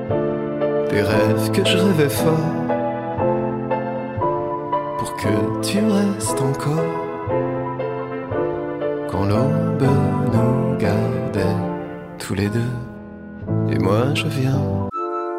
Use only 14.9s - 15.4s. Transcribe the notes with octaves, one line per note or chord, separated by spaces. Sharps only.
D4 F4 A4 E6
E6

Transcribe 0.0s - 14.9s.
des rêves que je rêvais fort pour que tu restes encore quand l'aube nous gardait tous les deux. Et moi je viens